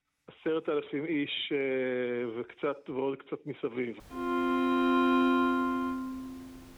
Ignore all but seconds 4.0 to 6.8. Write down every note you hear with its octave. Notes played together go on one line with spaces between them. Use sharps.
C4 F4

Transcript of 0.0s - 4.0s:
עשרת אלפים איש אה, וקצת, ועוד קצת מסביב.